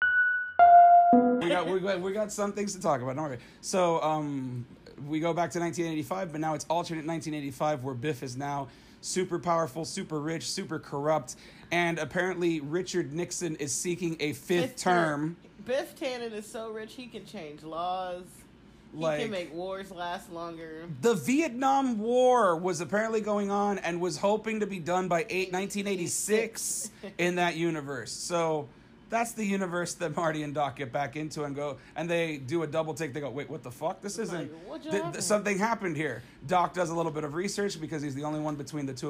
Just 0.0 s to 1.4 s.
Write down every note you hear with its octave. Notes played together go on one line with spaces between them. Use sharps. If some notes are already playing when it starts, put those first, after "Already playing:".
F#6
F5
B3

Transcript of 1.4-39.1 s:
we got we got we got some things to talk about. Don't worry. So um, we go back to 1985, but now it's alternate 1985, where Biff is now super powerful, super rich, super corrupt, and apparently Richard Nixon is seeking a fifth, term. Biff Tannen is so rich he can change laws. He Like- can make wars last longer. The Vietnam War was apparently going on and was hoping to be done by eight, 1986 in that universe. So that's the universe that Marty and Doc get back into and go, and they do a double take. They go, wait, what the fuck? This isn't. Like, th- th- something happened here. Doc does a little bit of research because he's the only one between the two